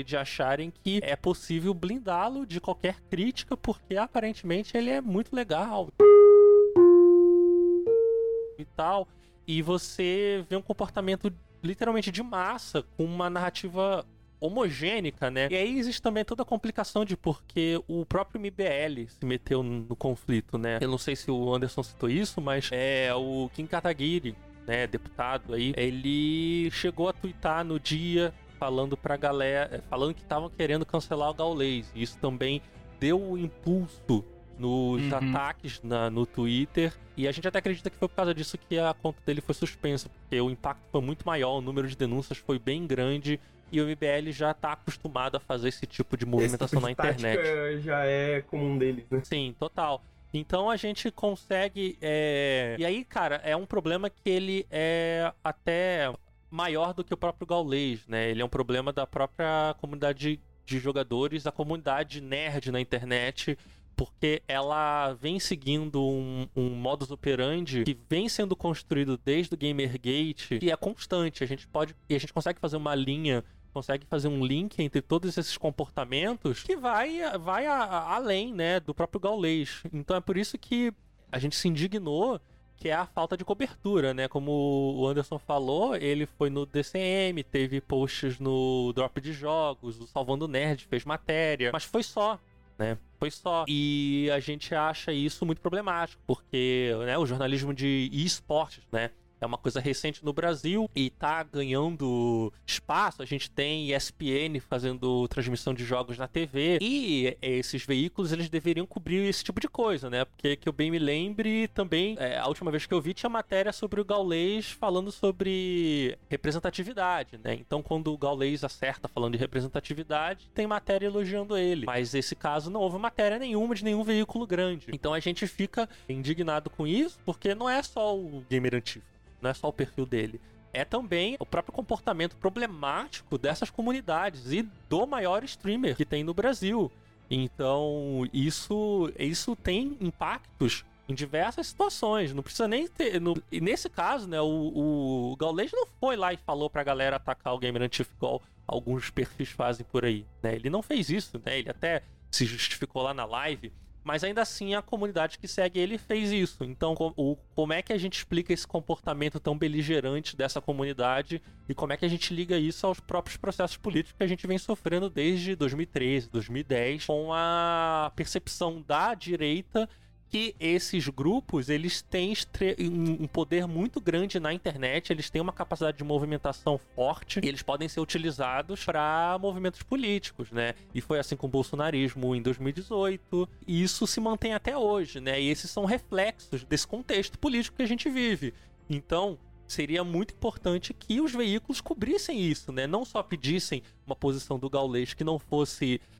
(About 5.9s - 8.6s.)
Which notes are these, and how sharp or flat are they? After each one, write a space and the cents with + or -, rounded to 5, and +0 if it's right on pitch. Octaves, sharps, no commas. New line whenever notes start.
G#4 -15
F4 +5
A#4 -40